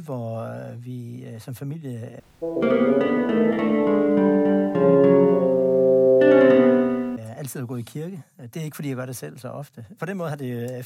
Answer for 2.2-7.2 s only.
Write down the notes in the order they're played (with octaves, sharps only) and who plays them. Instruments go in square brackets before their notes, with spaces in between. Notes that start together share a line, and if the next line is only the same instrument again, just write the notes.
[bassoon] E3
C3
[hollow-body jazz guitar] A#3
[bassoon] C3 [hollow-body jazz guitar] B3
[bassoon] C#3
[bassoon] D3 [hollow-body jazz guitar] B3
[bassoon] E3
[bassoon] D#3 [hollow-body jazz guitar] A3
[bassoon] E3
[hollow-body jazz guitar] A#3
[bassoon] D3 [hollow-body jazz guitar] A3
[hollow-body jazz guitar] G#3
G3
G3
[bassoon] C#3 [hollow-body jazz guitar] F3
[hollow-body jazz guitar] F#3
[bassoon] C#3
C3
[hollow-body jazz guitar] D4
C#4
C4
B3